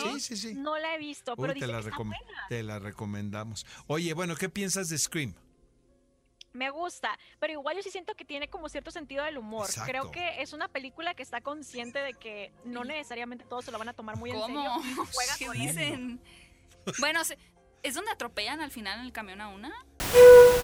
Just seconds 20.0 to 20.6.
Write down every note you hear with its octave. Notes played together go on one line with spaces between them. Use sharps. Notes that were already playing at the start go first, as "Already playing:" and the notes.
B4